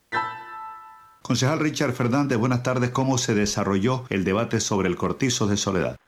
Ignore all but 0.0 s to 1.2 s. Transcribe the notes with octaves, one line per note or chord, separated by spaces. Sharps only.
A5 B5 E6 G6 A6 B6